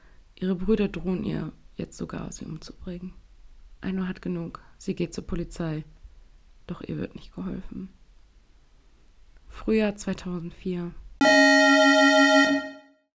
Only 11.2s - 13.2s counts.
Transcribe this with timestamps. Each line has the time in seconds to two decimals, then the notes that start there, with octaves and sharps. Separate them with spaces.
11.21 C#4 D#5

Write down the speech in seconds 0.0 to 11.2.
Ihre Brüder drohen ihr, jetzt sogar sie umzubringen. Einur hat genug, sie geht zur Polizei, doch ihr wird nicht geholfen. Frühjahr 2004.